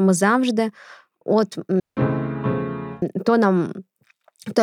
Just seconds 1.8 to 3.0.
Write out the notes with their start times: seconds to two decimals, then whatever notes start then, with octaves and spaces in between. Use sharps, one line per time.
1.97 C#2 C#3 E3 A3 C4
2.44 E2 C#3 F3 A3